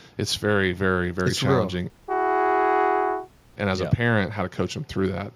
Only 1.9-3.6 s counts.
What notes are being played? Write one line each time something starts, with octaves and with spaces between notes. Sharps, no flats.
E4 F#4 G#4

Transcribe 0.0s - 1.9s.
It's very very very It's real. challenging.